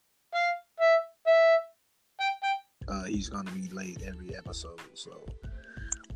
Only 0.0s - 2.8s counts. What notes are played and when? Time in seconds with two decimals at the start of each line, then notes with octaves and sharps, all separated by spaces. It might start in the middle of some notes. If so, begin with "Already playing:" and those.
0.34 F5
0.80 E5
1.27 E5
2.20 G5
2.44 G5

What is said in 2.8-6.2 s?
Uh he's gonna be late every episode, so All right.